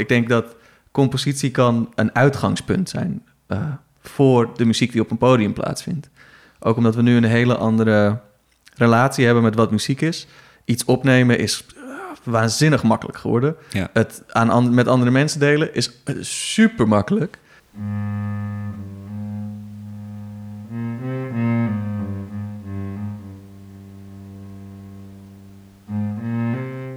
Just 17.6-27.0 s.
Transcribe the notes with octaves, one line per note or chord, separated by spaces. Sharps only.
G#2
G2
G#2
G#2
A#2
C3
A#2
G#2
G2
G#2
G2
G#2
G2
G#2
A#2
C3